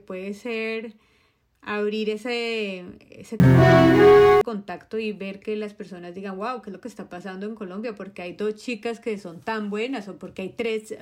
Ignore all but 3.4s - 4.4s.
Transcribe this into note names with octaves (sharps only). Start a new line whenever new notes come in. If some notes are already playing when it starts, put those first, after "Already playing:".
Already playing: F2 C3 F3
E4 F#4
F#4 G#4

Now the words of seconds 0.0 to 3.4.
puede ser abrir ese, ese